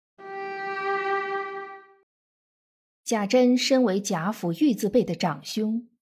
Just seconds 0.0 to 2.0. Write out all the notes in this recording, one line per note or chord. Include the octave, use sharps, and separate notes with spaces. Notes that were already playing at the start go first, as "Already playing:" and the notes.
G4